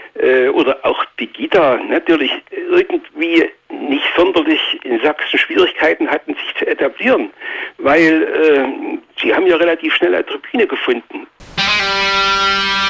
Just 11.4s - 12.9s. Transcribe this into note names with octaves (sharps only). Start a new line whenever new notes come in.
G3
G#3
G3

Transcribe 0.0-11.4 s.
äh, oder auch Pegida natürlich irgendwie nicht sonderlich in Sachsen Schwierigkeiten hatten, sich zu etablieren, weil äh, sie haben ja relativ schnell eine Tribüne gefunden.